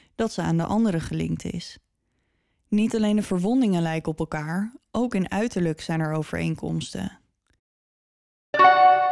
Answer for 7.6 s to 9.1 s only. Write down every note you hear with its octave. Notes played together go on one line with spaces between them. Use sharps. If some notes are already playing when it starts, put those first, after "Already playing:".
D5
F#4
F#5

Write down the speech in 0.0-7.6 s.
dat ze aan de andere gelinkt is. Niet alleen de verwondingen lijken op elkaar, ook in uiterlijk zijn er overeenkomsten.